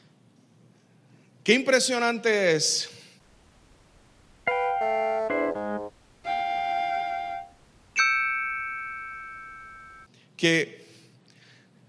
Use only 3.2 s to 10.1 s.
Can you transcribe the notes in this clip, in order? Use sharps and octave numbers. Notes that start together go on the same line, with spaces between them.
B4 F5 G5
A3
E2 D4 E4 C5
G#2 G#3
F5 G5
E6 G6 C#7 D7 E7